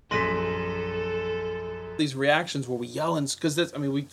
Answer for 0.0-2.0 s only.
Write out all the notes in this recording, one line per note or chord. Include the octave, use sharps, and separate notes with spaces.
A#1 F#2 A4 C6 A#6 B6 D#7